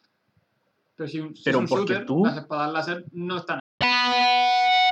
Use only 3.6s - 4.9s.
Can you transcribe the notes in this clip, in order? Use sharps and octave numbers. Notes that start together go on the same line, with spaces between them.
F#5 B5